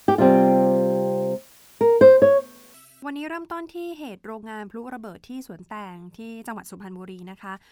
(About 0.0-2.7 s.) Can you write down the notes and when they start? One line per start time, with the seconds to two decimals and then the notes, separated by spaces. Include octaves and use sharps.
0.08 G4
0.18 C3 G3 C4 F4
1.81 A#4
2.01 C5
2.22 C#5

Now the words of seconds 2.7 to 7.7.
วันนี้เริ่มต้นที่เหตุโรงงานพลุระเบิดที่สวนแตงที่จังหวัดสุพรรณบุรีนะคะ